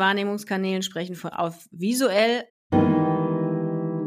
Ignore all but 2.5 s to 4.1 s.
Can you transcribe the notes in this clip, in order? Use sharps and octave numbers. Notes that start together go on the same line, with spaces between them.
D#3 E3 G3 G#3 B3 D#4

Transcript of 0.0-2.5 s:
Wahrnehmungskanälen sprechen, auf visuell,